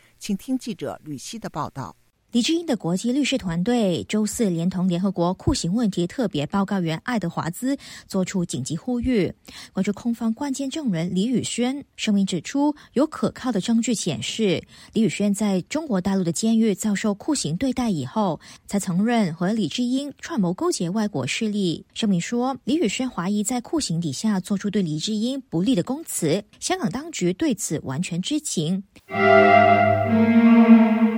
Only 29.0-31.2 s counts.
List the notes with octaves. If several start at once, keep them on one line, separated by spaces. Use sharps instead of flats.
G#2 G4 E5 F5
A3 A#3